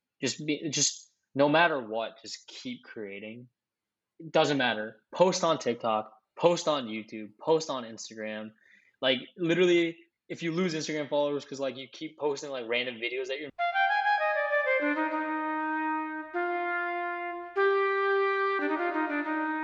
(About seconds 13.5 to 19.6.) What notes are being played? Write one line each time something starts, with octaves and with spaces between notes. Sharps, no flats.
F5
G5
G#5
G#5
D#5
D5
D5
C5
D4
D#4
D#4
F4
G4
D4
D#4
F4
D#4
D4
D#4